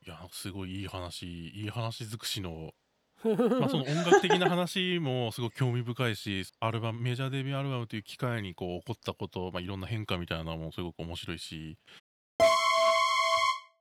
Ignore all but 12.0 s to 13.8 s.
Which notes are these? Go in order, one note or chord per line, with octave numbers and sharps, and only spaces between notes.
E5 C6 C#6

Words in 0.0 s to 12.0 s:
いやすごいいい話いい話尽くしのまあその音楽的な話もすごく興味深いしアルバムメジャーデビューアルバムという機会にこう起こったこと、まあ、いろんな変化みたいなのもすごく面白いし